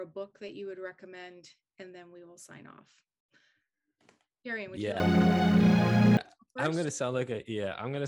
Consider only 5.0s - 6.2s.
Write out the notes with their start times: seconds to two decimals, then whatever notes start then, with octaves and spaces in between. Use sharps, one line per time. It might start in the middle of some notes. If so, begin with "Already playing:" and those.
Already playing: F#2 F3 G#3 F#5
5.55 A#2 F3 G#3 G#5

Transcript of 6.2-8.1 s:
you like I'm gonna sound like a yeah, I'm gonna